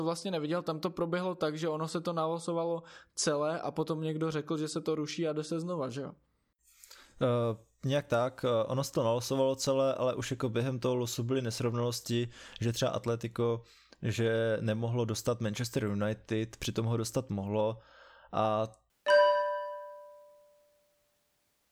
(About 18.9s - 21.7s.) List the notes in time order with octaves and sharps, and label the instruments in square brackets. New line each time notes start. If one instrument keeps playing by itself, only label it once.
[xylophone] D5 B5 G6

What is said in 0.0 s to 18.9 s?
vlastně neviděl, tam to proběhlo tak, že ono se to nalosovalo celé a potom někdo řekl, že se to ruší a jde se znova, že jo? Uh, nějak tak, eh, ono se to nalosovalo celé, ale už jako během toho losu byly nesrovnalosti, že třeba Atletico, že nemohlo dostat Manchester United, přitom ho dostat mohlo a